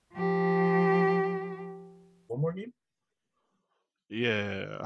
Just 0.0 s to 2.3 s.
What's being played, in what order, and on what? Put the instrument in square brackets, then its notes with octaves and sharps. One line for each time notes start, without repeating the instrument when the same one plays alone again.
[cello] F3 G4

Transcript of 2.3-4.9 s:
one more game. Yeah,